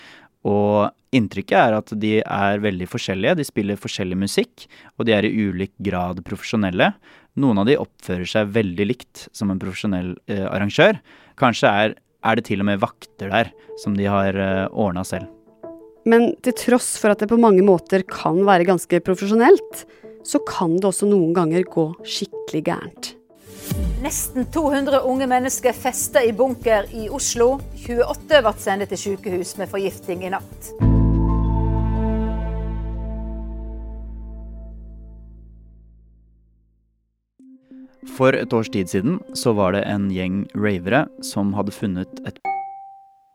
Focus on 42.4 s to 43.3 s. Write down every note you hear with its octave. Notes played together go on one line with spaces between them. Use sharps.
G5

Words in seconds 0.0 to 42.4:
Og inntrykket er at de er veldig forskjellige. De spiller forskjellig musikk, og de er i ulik grad profesjonelle. Noen av de oppfører seg veldig likt som en profesjonell eh, arrangør. Kanskje er, er, det til og med vakter der som de har eh, ordna selv. Men til tross for at det på mange måter kan være ganske profesjonelt, så kan det også noen ganger gå skikkelig gærent. Nesten 200 unge mennesker festa i bunker i Oslo. 28 ble sendt til sykehus med forgifting i natt. For et års tid siden så var det en gjeng ravere som hadde funnet et